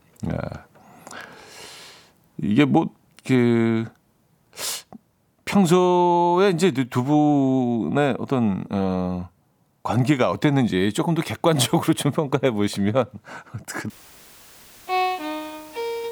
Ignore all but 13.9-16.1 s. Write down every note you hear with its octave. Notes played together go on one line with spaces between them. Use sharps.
F#4
D#4
A#4